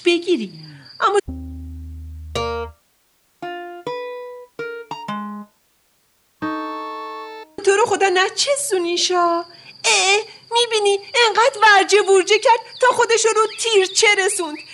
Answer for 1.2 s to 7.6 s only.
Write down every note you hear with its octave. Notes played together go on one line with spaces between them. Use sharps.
D#2 C4
A#3
F4
B4
A#4
A#5
G#3
D#4 A4 C#6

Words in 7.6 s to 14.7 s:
تو رو خدا نچسونیشا اه می‌بینی انقدر ورجه ورجه کرد تا خودش رو تیرچه رسوند.